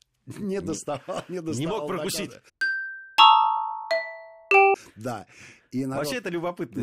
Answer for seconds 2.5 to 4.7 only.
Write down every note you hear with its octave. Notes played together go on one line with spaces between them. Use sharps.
G6
A5 A#5 C#6 D#6 E6
E5
G4 G5